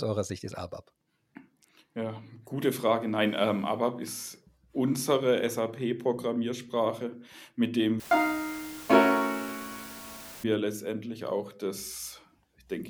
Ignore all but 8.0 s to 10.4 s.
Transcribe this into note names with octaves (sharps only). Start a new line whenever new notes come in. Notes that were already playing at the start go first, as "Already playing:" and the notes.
D#4 F5
A3 C#4 E4 F#4 A#4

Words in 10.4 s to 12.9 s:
wir letztendlich auch das, denke